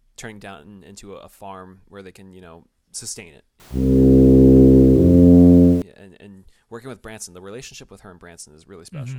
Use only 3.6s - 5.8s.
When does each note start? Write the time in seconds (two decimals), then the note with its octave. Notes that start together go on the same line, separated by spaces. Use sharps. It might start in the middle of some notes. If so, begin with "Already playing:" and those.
3.73 C2
4.96 F2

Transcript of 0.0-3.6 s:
turning down into a, farm where they can, you know, sustain it.